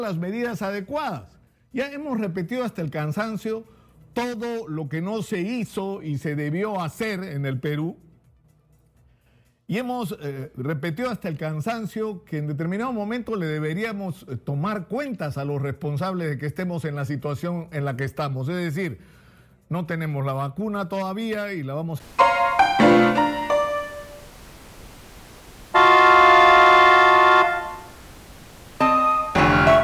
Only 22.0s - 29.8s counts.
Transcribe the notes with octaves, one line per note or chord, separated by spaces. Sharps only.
C#5 F5 A#5 C6 D#7
G5
C3 A3 D4 F4 B4
D4 A#5
D5
F4 F#4 D#5 F5 A5
C4 D#5 A5 D#6
F1 D3 E3 F3 C#5 G#5
F6
E5 C#6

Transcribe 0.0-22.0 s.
las medidas adecuadas. Ya hemos repetido hasta el cansancio todo lo que no se hizo y se debió hacer en el Perú. Y hemos eh, repetido hasta el cansancio que en determinado momento le deberíamos eh, tomar cuentas a los responsables de que estemos en la situación en la que estamos. Es decir, no tenemos la vacuna todavía y la vamos